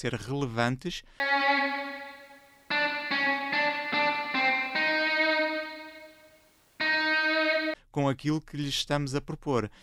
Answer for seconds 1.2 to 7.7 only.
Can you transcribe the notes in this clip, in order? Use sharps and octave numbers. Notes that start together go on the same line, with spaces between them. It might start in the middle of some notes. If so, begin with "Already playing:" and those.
Already playing: C#4
D4
C#4
D4
D4
C4
D#4
D#4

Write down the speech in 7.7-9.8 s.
com aquilo que lhe estamos a propor.